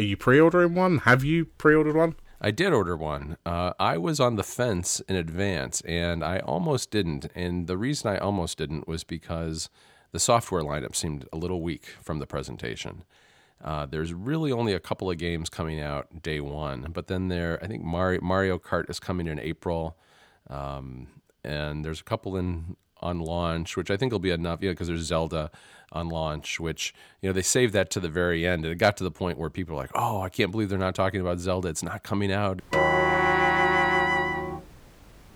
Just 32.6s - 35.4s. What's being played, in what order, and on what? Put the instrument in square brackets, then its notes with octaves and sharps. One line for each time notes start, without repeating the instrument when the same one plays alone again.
[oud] D#2 [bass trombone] F#3 [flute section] F4 F#4 G5 [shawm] B5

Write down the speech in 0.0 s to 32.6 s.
you pre-ordering one? Have you pre-ordered one? I did order one. Uh, I was on the fence in advance, and I almost didn't. And the reason I almost didn't was because the software lineup seemed a little weak from the presentation. Uh, there's really only a couple of games coming out day one, but then there, I think Mario, Mario Kart is coming in April. Um, and there's a couple in on launch, which I think will be enough, know, because there's Zelda on launch, which, you know, they saved that to the very end. And it got to the point where people are like, oh, I can't believe they're not talking about Zelda. It's not coming out.